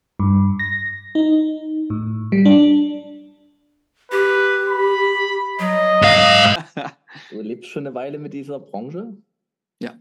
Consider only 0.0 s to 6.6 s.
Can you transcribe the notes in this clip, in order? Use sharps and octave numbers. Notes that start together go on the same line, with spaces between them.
G2
A#6
D#4
A2
G3
D4
G4 B4
B5
F#3 D#5
G#2 F5